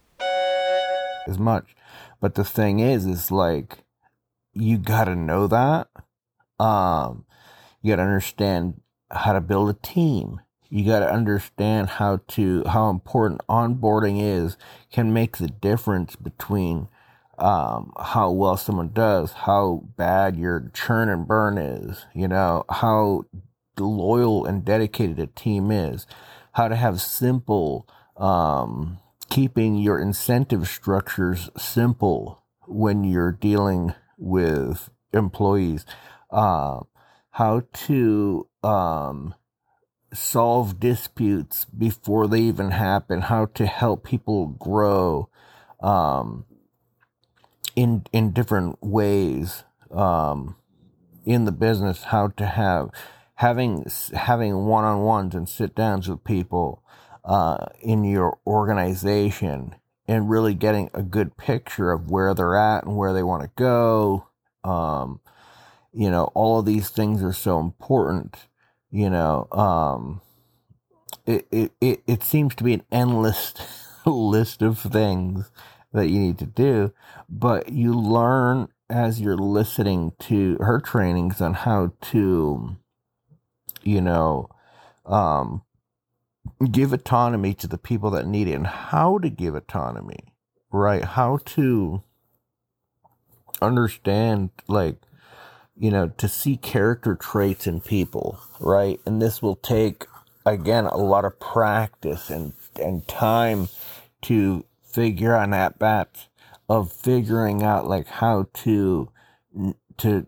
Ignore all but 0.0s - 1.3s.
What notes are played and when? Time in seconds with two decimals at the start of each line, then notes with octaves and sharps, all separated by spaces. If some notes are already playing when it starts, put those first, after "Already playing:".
0.20 C#5 F#5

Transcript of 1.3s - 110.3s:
as much. But the thing is, is like you gotta know that. Um, you gotta understand how to build a team. You gotta understand how to, how important onboarding is can make the difference between, um, how well someone does, how bad your churn and burn is, you know, how loyal and dedicated a team is, how to have simple, um, keeping your incentive structures simple when you're dealing with employees, uh, how to um, solve disputes before they even happen, how to help people grow um, in in different ways um, in the business, how to have having having one on ones and sit downs with people uh, in your organization and really getting a good picture of where they're at and where they want to go. Um, you know, all of these things are so important. You know, um, it, it, it, it seems to be an endless list of things that you need to do, but you learn as you're listening to her trainings on how to, you know, um, give autonomy to the people that need it and how to give autonomy, right? How to understand, like, you know, to see character traits in people, right? And this will take, again, a lot of practice and, and time to figure out at bats of figuring out like how to to